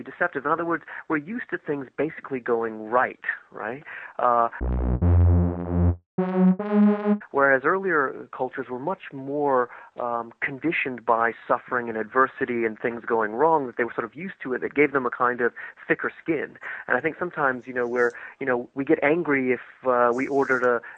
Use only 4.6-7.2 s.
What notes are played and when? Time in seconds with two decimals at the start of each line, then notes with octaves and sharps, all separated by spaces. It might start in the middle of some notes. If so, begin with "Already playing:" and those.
4.61 B1
5.01 F2
6.18 F#3
6.59 G#3